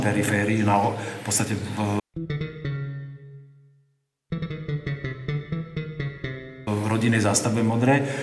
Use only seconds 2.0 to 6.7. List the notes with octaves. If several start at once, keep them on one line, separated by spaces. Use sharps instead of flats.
E3
D3
D#3
C#3
E3
E3
D#3
D3
C#3
C3
D3
E3
D#3
C#3
C3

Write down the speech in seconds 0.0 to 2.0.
periférii, na, v podstate v,